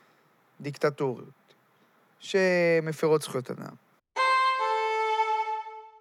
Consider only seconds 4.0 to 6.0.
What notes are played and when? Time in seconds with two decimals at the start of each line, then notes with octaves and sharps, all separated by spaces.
4.16 C5
4.60 A4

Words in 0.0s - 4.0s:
דיקטטוריות, שמפרות זכויות אדם,